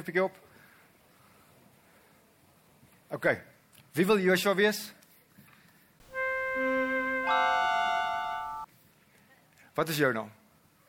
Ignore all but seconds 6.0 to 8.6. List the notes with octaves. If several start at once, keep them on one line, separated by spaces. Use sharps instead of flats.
C5
C4
F5 F#5 A5 D6 E6